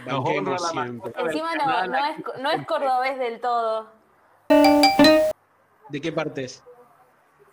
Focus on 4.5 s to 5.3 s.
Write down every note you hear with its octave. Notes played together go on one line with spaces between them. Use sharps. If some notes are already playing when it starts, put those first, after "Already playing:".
Already playing: D4 D#5
G5
G5
D4
D#4 D#5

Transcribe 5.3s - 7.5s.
¿De qué parte es?